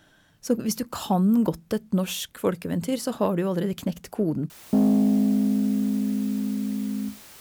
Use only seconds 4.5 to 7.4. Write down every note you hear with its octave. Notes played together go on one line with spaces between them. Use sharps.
G#3 C4